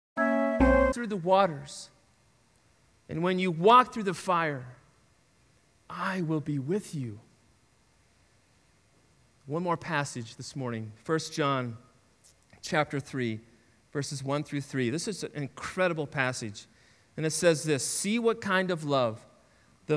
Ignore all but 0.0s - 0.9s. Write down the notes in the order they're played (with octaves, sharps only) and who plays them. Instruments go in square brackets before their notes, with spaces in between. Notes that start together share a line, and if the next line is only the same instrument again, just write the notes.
[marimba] A#3 E6 G#6 [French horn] C#4 [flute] E5
[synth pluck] B1 C4 C#4 [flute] C5 [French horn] C#5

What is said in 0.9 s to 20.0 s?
through the waters and when you walk through the fire, I will be with you. One more passage this morning 1 John chapter 3 verses 1 through 3. This is an incredible passage. And it says this See what kind of love the